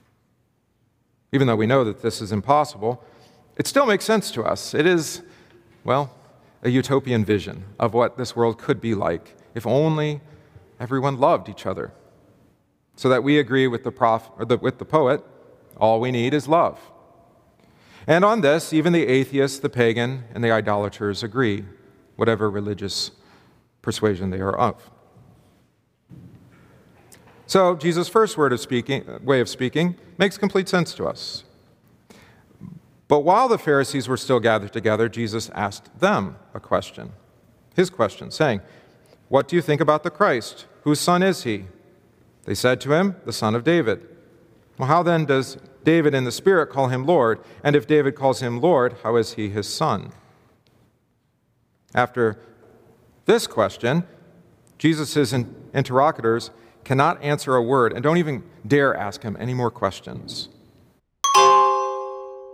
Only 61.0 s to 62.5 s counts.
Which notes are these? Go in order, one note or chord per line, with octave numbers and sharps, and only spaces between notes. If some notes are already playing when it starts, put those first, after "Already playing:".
C#6
G4 C5 F5 G#5 C6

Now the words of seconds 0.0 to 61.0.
Even though we know that this is impossible, it still makes sense to us. It is, well, a utopian vision of what this world could be like if only everyone loved each other. So that we agree with the, prof, the, with the poet, all we need is love. And on this, even the atheist, the pagan, and the idolaters agree, whatever religious persuasion they are of. So, Jesus' first word of speaking, way of speaking makes complete sense to us. But while the Pharisees were still gathered together, Jesus asked them a question, his question, saying, What do you think about the Christ? Whose son is he? They said to him, The son of David. Well, how then does David in the Spirit call him Lord? And if David calls him Lord, how is he his son? After this question, Jesus' interlocutors cannot answer a word and don't even dare ask him any more questions.